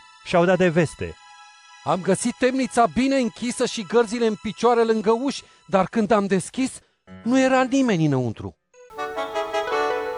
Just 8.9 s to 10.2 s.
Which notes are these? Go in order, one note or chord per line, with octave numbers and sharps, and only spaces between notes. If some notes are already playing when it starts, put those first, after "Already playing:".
Already playing: A4
D4 F#4
C#4 E4
E4 G#4
E4 G#4
B4
D4 F#4 A4
B4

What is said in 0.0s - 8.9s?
și au dat de veste. Am găsit temnița bine închisă și gărzile în picioare lângă uși, dar când am deschis, nu era nimeni înăuntru.